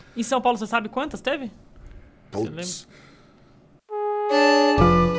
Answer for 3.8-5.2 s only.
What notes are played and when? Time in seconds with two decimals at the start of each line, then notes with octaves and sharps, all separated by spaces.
3.92 G#4
4.30 D4 C#5 A5
4.78 F1 F3 B4 D6